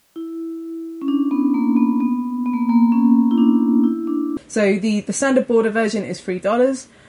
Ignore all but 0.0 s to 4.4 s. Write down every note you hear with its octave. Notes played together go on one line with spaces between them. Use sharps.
E4
C#4
D4
B3
A#3
B3
B3
B3
A#3
A#3
C#4
E4
D4
E4
D4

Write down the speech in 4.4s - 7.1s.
So the the standard border version is three dollars.